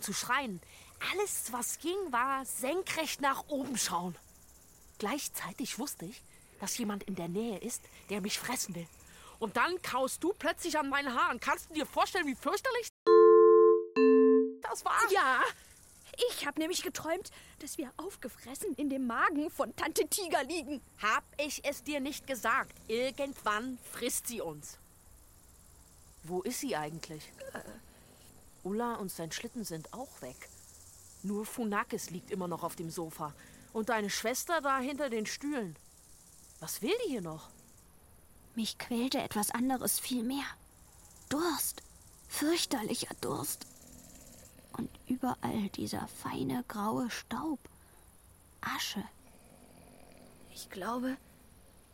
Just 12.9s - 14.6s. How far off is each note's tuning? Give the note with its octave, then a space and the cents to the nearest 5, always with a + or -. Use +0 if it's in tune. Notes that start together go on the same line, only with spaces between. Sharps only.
F4 +5 A4 +0 C6 +0
C4 +0 A4 +0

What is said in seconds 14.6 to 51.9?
das war? Ja. Ich habe nämlich geträumt, dass wir aufgefressen in dem Magen von Tante Tiger liegen. Hab ich es dir nicht gesagt? Irgendwann frisst sie uns. Wo ist sie eigentlich? Ulla und sein Schlitten sind auch weg. Nur Funakis liegt immer noch auf dem Sofa. Und deine Schwester da hinter den Stühlen. Was will die hier noch? Mich quälte etwas anderes viel mehr. Durst. Fürchterlicher Durst. Und überall dieser feine graue Staub. Asche. Ich glaube.